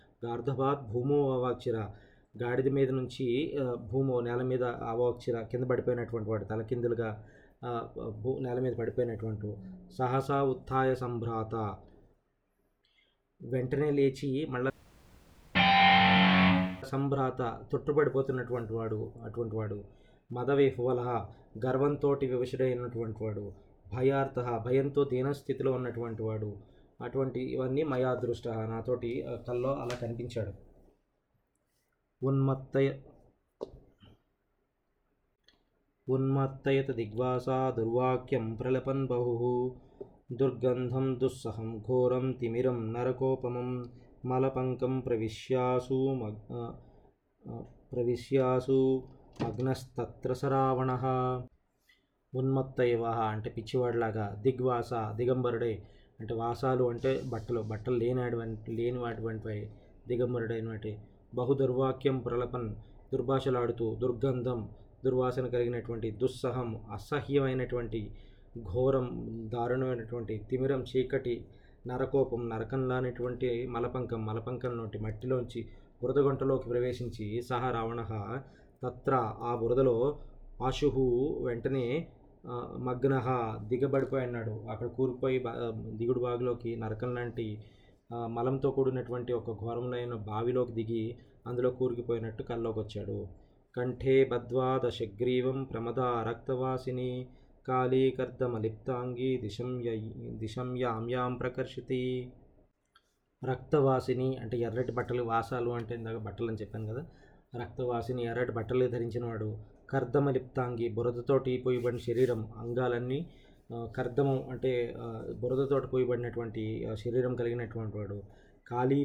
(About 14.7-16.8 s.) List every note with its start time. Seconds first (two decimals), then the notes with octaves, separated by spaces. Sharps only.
15.56 F#2 G5